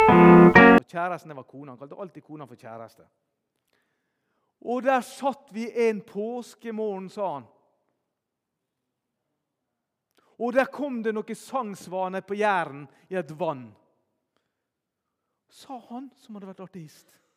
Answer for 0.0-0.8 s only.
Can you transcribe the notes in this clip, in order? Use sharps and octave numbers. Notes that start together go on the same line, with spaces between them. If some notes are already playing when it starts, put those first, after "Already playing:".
Already playing: A4
F3 G#3 B3
F#3 A#3 C#4 A#4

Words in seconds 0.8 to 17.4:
Og kjæresten var kona. Han kalte alltid kona for kjæreste. Og der satt vi en påskemorgen, sa han. Og der kom det noen sangsvaner på Jæren i et vann. Sa han som hadde vært artist.